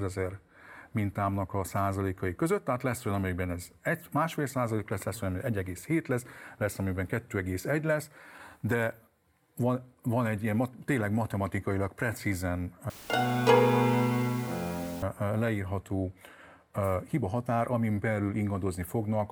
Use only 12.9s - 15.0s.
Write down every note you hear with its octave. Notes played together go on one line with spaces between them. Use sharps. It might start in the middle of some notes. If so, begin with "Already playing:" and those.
B2 A3 F5 F#5
G#4 A#4 B4
F2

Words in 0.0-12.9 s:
ezer mintámnak a százalékai között, tehát lesz olyan, amiben ez egy, másfél százalék lesz, lesz olyan, amiben 1,7 lesz, lesz, amiben 2,1 lesz, de van, van egy ilyen tényleg matematikailag precízen